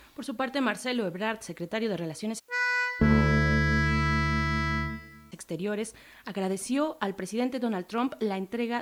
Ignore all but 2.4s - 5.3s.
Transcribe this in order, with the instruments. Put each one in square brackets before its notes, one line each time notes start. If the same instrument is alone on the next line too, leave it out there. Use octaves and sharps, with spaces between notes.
[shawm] B4
[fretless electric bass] D2 [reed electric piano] A3 [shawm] E4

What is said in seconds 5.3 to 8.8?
Exteriores, agradeció al presidente Donald Trump la entrega